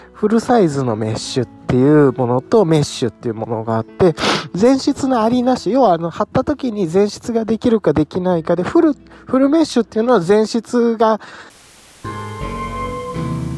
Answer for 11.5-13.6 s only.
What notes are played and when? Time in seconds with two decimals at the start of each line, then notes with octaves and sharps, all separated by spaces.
12.04 G#2 G4 A4 C6
12.40 F#1 C#3
12.67 B1
13.14 D#2 C3 E3